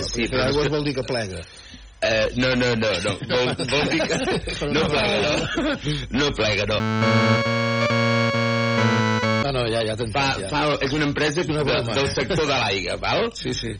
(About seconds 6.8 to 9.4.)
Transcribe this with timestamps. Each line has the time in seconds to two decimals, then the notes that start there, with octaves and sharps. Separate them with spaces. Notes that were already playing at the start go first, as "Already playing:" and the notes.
Already playing: A2
7.02 A#2 C#5
7.46 A#2
7.81 D5
7.90 A#2 C#5
8.34 A#2
8.78 A2 B4
9.22 A2 C#5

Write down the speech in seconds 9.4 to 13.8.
No, no, ja, ja t'entenc. Fa, ja. fa, és una empresa que Una de, del sector de l'aigua, val? Sí, sí.